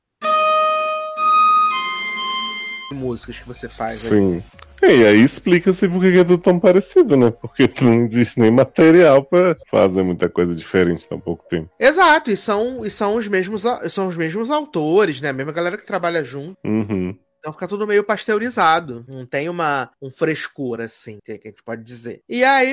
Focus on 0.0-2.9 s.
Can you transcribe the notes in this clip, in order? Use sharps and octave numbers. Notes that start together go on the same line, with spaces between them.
D#5
D#6
C6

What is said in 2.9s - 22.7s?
músicas que você faz. Sim. Aí. E aí explica-se por que é tudo tão parecido, né? Porque não existe nem material para fazer muita coisa diferente tão pouco tempo. Exato, e são, e são os mesmos são os mesmos autores, né? A mesma galera que trabalha junto. Uhum. Então fica tudo meio pasteurizado. Não tem uma, um frescor, assim, que a gente pode dizer. E aí,